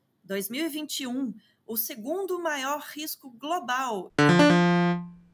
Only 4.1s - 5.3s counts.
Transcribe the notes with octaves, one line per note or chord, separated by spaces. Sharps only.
D3
F3
D4
F3